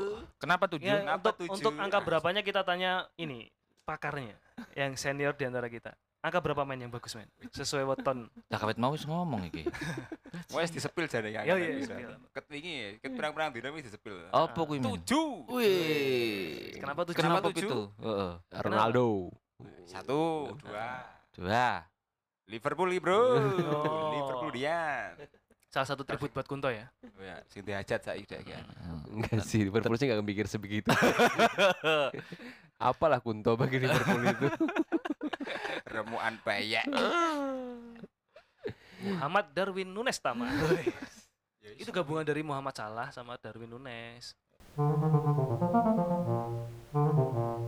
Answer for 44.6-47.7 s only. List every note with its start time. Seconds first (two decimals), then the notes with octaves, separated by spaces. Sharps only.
44.78 D3
44.89 D#3
45.02 D#3
45.13 D3
45.26 D3
45.38 C3
45.49 A#2
45.61 F3
45.74 A#3
45.85 A3
45.97 F3
46.10 F3
46.21 A#2
46.94 D3
47.06 D#3
47.17 C3
47.30 A#2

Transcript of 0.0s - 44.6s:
Kenapa tujuh? ya, Kenapa untuk tujuh? untuk angka berapanya kita tanya ini pakarnya yang senior di antara kita angka berapa main yang bagus men sesuai weton Lah kawet mau wis ngomong iki. Wes disepil jane ya. Iya, iya, disepil. Ket wingi, ket perang-perang dina wis disepil. Apa kuwi men? Tujuh. Wih. kenapa tujuh Kenapa Kenapa tujuh? itu? Heeh. Ronaldo. Satu, dua. Dua. Liverpool nih, bro. Oh. Liverpool dia. salah satu tribut buat Kunto ya Oh ya, sing dihajat saiki dak iki. Enggak sih, Liverpool sih nggak mikir sebegitu. Apalah Kunto bagi Liverpool itu. Remuan bayek. Muhammad Darwin Nunes Tama itu gabungan dari Muhammad Salah sama Darwin Nunes